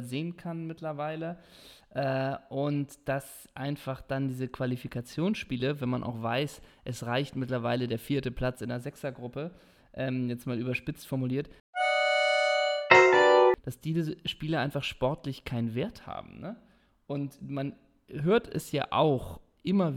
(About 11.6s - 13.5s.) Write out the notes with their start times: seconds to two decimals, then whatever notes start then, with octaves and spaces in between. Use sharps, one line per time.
11.76 D5 D#5 F#5
12.91 F#4 A#4 C5 E5 A#5
13.13 D4 G4 B4 D5 A5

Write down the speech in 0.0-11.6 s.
sehen kann mittlerweile. Äh, und dass einfach dann diese Qualifikationsspiele, wenn man auch weiß, es reicht mittlerweile der vierte Platz in der Sechsergruppe, ähm, jetzt mal überspitzt formuliert,